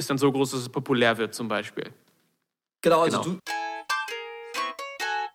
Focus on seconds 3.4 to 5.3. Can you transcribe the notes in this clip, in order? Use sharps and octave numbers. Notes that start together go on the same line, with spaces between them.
E4 A4 G#5
A5 C6 D6 G6
G#4 A#4
B3 C4 E4 C#6
C#5
F#4 A4 G#5